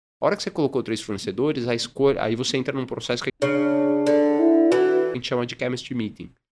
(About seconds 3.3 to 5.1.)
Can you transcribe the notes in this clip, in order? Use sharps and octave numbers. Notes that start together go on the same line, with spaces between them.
C#3 D4
D3
E4
E3 F#4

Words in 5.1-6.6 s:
a gente chama de chemistry meeting.